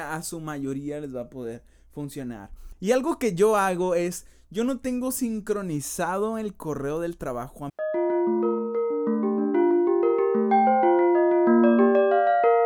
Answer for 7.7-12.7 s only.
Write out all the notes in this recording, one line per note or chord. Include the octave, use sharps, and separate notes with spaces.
D#5
F4
F4
A3
A#4
A#4
A#4
D4
A3
G4
D4
F4
F4
G4
A#4
G4
A3
G5
C5
F4
F4
D#5
F4
A#3
D5
G4
D5
F5
F5
A#4